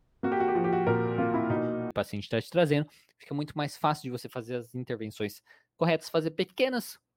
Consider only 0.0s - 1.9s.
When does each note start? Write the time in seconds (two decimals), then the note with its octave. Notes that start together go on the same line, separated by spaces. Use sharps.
0.23 A#3 F#4
0.32 G4
0.40 F#4
0.48 G4
0.55 F3 F#4
0.64 G4
0.73 F#4
0.87 A#2 A#4
1.18 A#3 F4
1.34 E4
1.50 B2 D#4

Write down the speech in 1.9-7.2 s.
paciente está te trazendo, fica muito mais fácil de você fazer as intervenções corretas, fazer pequenas